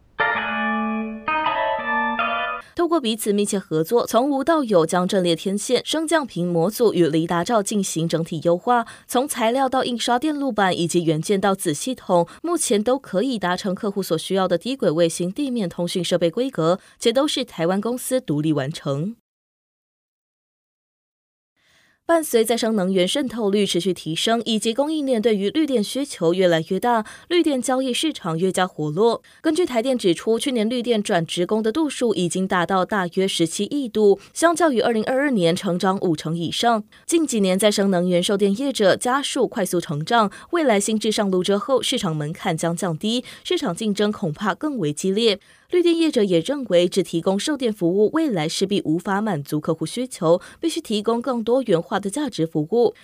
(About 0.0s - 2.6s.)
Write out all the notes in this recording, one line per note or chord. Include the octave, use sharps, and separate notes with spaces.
A4 D5 F5 A#5
A3 D5 G#5 B5 F#6
D#4
C#5 D#5 E5 A5 B5
A#3 D5 A5
B4 D5 D#5 F5